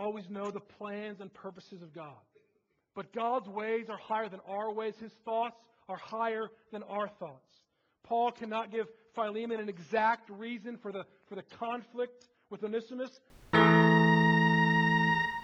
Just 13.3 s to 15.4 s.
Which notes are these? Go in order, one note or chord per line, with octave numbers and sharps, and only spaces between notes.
E3 A3 G#4 A#5